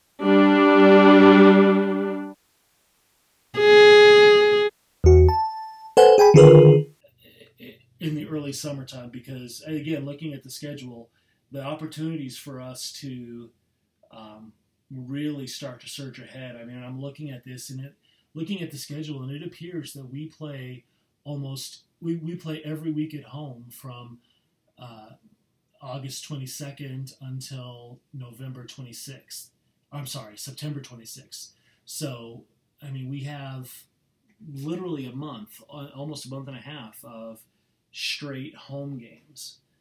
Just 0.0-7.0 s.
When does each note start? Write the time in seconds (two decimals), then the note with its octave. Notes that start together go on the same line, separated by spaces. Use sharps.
0.22 G3 D4
3.59 G#4
5.04 E2 F#4
5.29 A5
5.97 A4 B4 C5 F#5 G#5
6.18 G#4 G5 G#5 B5
6.34 D3 D#3 F4 G#4 A#4 B4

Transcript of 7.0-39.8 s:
in the early summertime. Because again, looking at the schedule, the opportunities for us to um, really start to surge ahead. I mean, I'm looking at this and it, looking at the schedule, and it appears that we play almost we, we play every week at home from uh, August 22nd until November 26th. I'm sorry, September 26th. So, I mean, we have literally a month, almost a month and a half of straight home games.